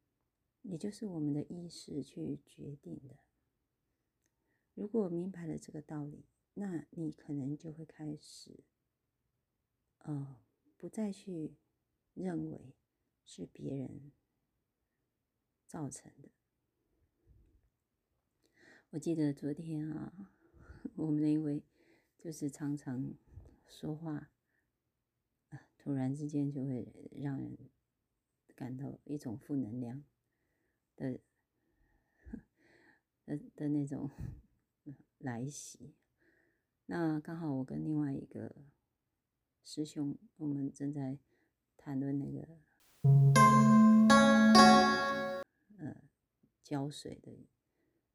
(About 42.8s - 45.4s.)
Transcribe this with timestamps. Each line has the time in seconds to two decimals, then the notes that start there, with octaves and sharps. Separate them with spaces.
43.04 C#3
43.36 A3 C5
44.10 C#4
44.55 C#4 F#4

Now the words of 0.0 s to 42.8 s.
也就是我们的意识去决定的。如果明白了这个道理，那你可能就会开始，呃，不再去。认为是别人造成的。我记得昨天啊，我们那位就是常常说话啊，突然之间就会让人感到一种负能量的的的那种来袭。那刚好我跟另外一个师兄，我们正在。谈论那个